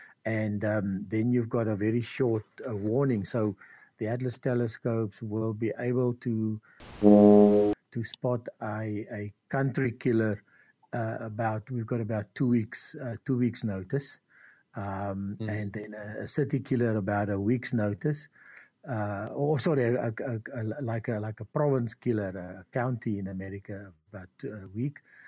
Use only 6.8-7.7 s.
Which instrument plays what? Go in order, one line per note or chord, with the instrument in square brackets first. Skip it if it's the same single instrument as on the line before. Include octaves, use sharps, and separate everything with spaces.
[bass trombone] G#2